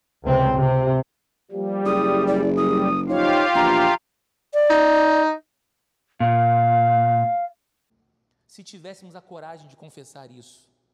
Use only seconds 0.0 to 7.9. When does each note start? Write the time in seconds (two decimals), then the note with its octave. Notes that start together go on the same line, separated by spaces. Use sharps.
0.24 C#2 C3 C4
0.56 C3
1.52 F3 G3 A#3 G4
1.85 F#1 E4 G#4 D#6
2.27 D5
2.56 G3 D#6
3.09 F3 D#4 F4 G4 C#5 F5
3.55 A#1 E2 A#5
4.54 D5
4.70 D#4
6.20 A#2 F5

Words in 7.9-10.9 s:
Se tivéssemos a coragem de confessar isso